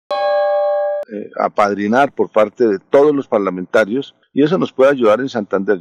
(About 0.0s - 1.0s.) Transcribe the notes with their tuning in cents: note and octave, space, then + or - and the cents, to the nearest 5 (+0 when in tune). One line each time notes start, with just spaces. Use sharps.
D5 +0 G5 +35 C#6 -20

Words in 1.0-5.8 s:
eh, apadrinar por parte de todos los parlamentarios y eso nos puede ayudar en Santander.